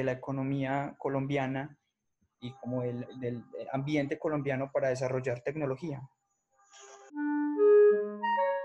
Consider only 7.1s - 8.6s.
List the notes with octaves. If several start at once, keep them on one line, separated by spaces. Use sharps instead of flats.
D4
G#4
G#3
A#5
C#5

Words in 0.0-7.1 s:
la economía colombiana y cómo el ambiente colombiano para desarrollar tecnología?